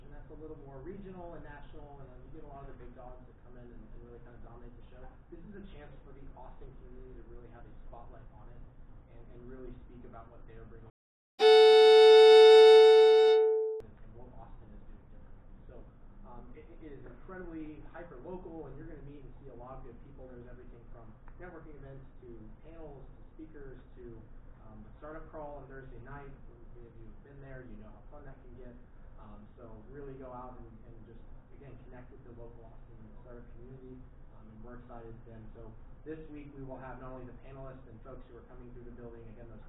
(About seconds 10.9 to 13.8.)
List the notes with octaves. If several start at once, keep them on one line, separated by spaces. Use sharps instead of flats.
A4 F#5